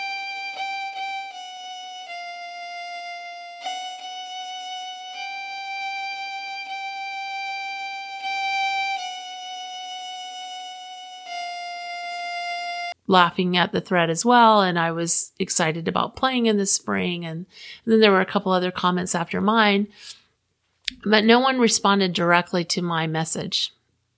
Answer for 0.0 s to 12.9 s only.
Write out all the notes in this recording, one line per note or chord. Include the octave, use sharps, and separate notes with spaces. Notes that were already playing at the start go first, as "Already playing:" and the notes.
Already playing: G5
G5
G5
F#5
F5
F#5
F#5
G5
G5
G5
F#5
F5